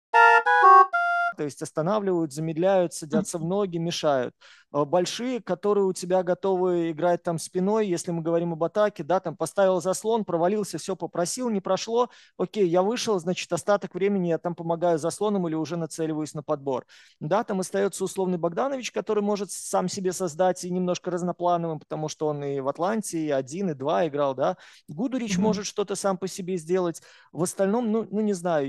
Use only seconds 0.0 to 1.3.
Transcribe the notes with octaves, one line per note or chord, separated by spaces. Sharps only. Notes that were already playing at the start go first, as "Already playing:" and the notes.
A#4 F5 A5 A#5
B4 G#5
F#4 G4
F5